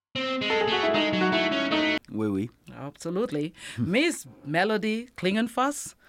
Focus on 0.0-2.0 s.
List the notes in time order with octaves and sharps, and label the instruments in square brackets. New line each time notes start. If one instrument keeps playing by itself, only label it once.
[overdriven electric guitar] C4
G#3
[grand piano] A4
G#4
[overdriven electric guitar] A3 [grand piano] F#4
[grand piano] E4
[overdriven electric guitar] G#3 [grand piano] D#4
[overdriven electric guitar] F#3
[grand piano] F#4
[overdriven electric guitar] A3 [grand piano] E4
[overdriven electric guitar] C#4
[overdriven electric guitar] A3 [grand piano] D#4